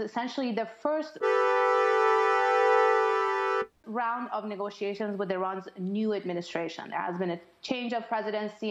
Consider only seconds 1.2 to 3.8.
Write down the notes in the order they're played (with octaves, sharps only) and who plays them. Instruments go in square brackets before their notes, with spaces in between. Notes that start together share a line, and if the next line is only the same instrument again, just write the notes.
[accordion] G4 A4 B4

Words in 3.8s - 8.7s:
round of negotiations with Iran's new administration. There has been a change of presidency